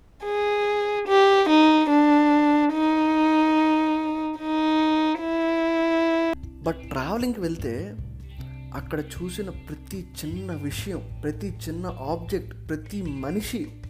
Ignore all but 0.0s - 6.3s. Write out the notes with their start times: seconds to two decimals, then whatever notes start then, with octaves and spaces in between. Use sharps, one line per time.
0.25 G#4
1.08 G4
1.49 D#4
1.90 D4
2.73 D#4
4.38 D#4
5.21 E4